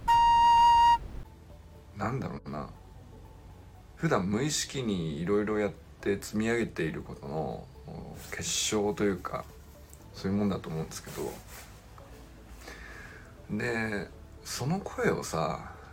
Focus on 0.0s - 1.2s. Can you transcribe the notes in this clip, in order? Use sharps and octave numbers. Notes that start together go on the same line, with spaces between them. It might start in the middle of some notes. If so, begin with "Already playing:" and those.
A#5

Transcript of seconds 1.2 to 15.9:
なんだろうな。普段無意識にいろいろやって積み上げていることの結晶というかそういうもんだと思うんですけど。でその声をさ